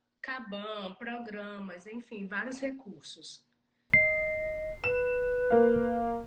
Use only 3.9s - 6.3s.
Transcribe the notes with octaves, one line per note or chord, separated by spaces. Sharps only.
D#5 C7
B4 E7
A#3 F5